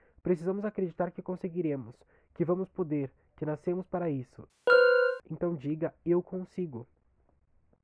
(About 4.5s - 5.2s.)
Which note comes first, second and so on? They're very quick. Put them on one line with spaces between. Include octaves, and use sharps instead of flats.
B4 F6 C5